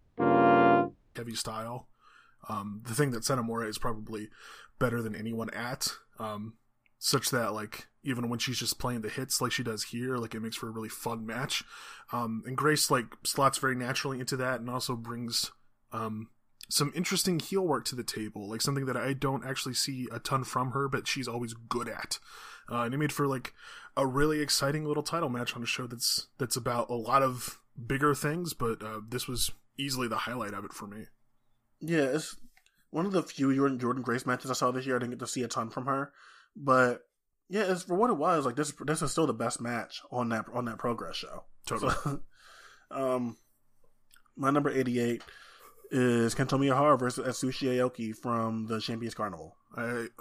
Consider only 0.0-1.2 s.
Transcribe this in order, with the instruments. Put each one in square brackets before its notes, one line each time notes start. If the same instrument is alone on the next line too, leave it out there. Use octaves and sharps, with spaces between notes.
[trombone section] G2 C#3 A#3 F4